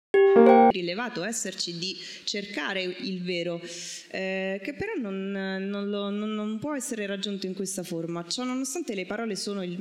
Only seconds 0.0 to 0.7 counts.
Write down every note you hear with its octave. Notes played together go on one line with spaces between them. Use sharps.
G4
A#3
C5 G5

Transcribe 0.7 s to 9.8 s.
rilevato esserci di cercare il vero eh, che però non, non, lo, non, non, può essere raggiunto in questa forma. Ciò nonostante le parole sono il